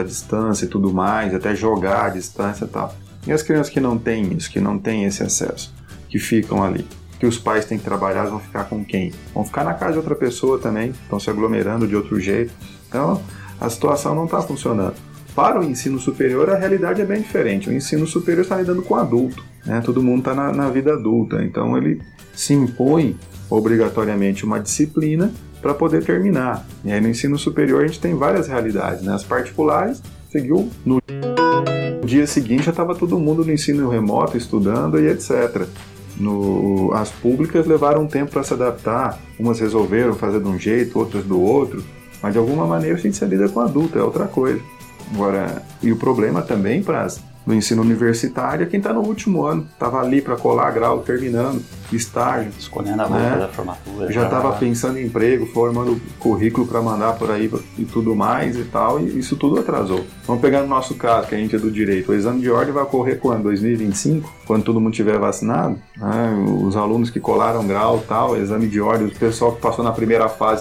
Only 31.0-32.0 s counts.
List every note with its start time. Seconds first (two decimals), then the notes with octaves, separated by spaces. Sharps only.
31.08 C#3
31.22 B3
31.37 E3 B4
31.52 C#3
31.66 C#3 E5
31.82 B3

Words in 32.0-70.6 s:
dia seguinte já estava todo mundo no ensino remoto estudando e etc. No, as públicas levaram um tempo para se adaptar, umas resolveram fazer de um jeito, outras do outro, mas de alguma maneira a gente se lida com adulto, é outra coisa. Agora, e o problema também para no ensino universitário, é quem está no último ano, estava ali para colar grau, terminando, estágio. Escolhendo a roupa né? da formatura. Já estava pensando em emprego, formando currículo para mandar por aí e tudo mais e tal, e isso tudo atrasou. Vamos pegar no nosso caso, que a gente é do direito. O exame de ordem vai ocorrer quando? 2025? Quando todo mundo tiver vacinado? Né? Os alunos que colaram grau tal, exame de ordem, o pessoal que passou na primeira fase,